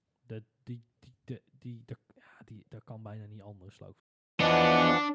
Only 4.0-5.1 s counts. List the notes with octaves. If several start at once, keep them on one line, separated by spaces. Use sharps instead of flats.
E2 E3 F3 B3 D4 D#5 F#5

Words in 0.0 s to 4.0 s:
Dat, die, die, die, die, dat, ja, die, dat kan bijna niet anders, zou ik,